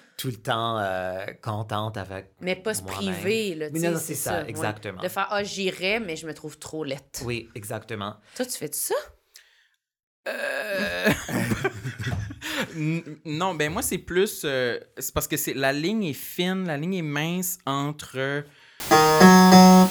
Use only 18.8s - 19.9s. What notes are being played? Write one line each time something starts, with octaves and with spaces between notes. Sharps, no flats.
D#3
F#3
F#3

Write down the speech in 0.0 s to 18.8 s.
tout le temps euh, contente avec. Mais pas se priver, là. tu Mais sais, non, c'est ça, exactement. De faire, ah, j'irais, mais je me trouve trop lette. Oui, exactement. Toi, tu fais de ça? N- Non, ben moi, c'est plus. euh, c'est parce que c'est la ligne est fine, la ligne est mince entre euh,